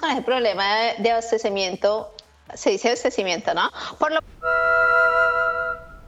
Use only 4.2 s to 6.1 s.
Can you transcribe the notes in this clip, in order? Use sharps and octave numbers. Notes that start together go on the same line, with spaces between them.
B4 E5 E6 F6